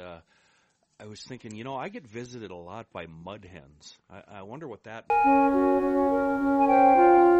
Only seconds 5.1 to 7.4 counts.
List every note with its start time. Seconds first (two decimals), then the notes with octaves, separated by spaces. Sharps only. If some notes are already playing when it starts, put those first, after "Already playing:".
Already playing: A#4 G#5
5.23 C#4
5.52 F#4
5.81 C#4
6.10 A#4
6.39 C#4
6.59 G#5
6.68 C5 G5
6.97 F4